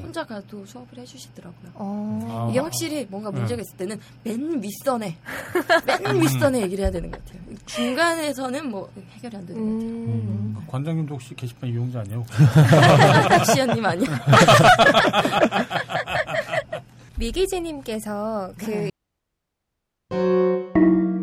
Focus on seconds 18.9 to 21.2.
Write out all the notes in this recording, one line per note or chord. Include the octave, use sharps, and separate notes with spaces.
F#3 F#4 C5
F#3 A#3 D#4 E4